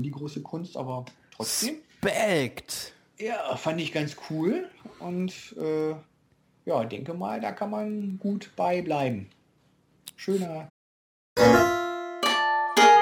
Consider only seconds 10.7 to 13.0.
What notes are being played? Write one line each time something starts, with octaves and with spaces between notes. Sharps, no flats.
A#2 C#4 B4
F4 E5
D5 A5
G#4 A#4 D#5